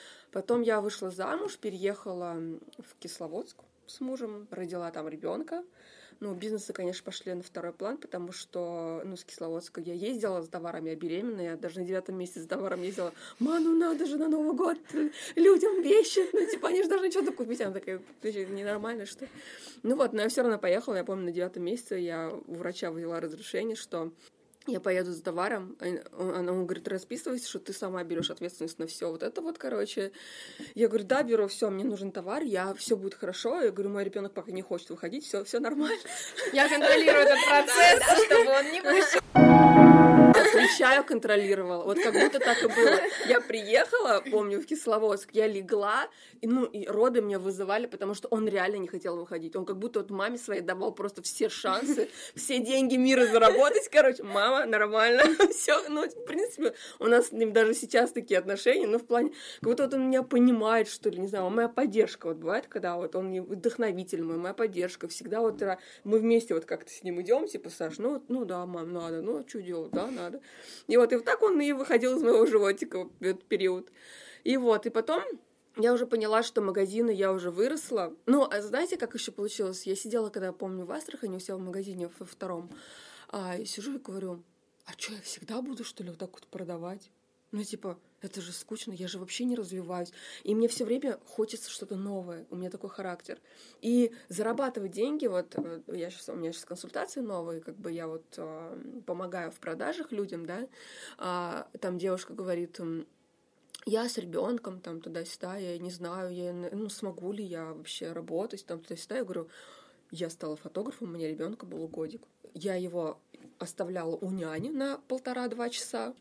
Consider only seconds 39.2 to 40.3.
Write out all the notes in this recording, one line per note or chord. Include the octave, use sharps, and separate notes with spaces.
C#3 E3 B3 D#4 F#5
G#5
F#5
C#3 E3 B3 D#4
C#3 E3 B3 D#4